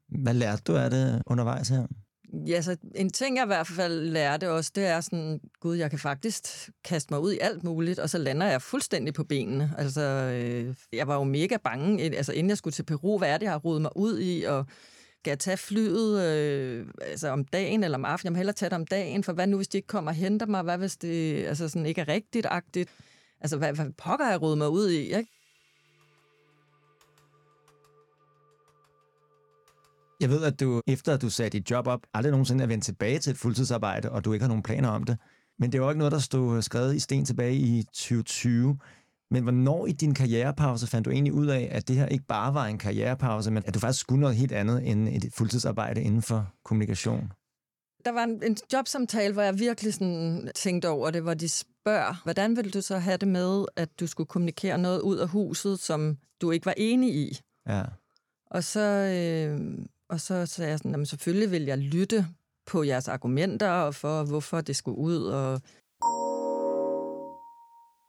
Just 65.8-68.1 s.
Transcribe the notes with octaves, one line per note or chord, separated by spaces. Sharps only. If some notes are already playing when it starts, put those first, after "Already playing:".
D#2 C#4 A#5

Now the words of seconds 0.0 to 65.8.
Hvad lærte du af det undervejs her? Ja, så en ting, jeg i hvert fald lærte også, det er sådan, gud, jeg kan faktisk kaste mig ud i alt muligt, og så lander jeg fuldstændig på benene. Altså, øh, jeg var jo mega bange, altså inden jeg skulle til Peru, hvad er det, jeg har rodet mig ud i, og skal jeg tage flyet øh, altså om dagen eller om aftenen? Jeg må hellere tage det om dagen, for hvad nu, hvis de ikke kommer og henter mig? Hvad hvis det altså sådan ikke er rigtigt-agtigt? Altså, hvad, hvad pokker jeg rodet mig ud i? Ikke? Jeg ved, at du, efter du satte dit job op, aldrig nogensinde er vendt tilbage til et fuldtidsarbejde, og du ikke har nogen planer om det. Men det var ikke noget, der stod skrevet i sten tilbage i 2020. Men hvornår i din karrierepause fandt du egentlig ud af, at det her ikke bare var en karrierepause, men at du faktisk skulle noget helt andet end et fuldtidsarbejde inden for kommunikation? Der var en, en jobsamtale, hvor jeg virkelig sådan tænkte over det, hvor de spørger, hvordan ville du så have det med, at du skulle kommunikere noget ud af huset, som du ikke var enig i? Ja. Og så, øh, og så sagde jeg sådan, jamen selvfølgelig vil jeg lytte på jeres argumenter, og for hvorfor det skulle ud, og